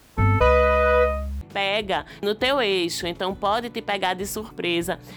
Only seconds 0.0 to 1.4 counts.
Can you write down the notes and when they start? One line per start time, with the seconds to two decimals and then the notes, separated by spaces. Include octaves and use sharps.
0.18 G1 C4 A4
0.41 C#2 B4 D#5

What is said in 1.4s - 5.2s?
pega no teu eixo, então pode te pegar de surpresa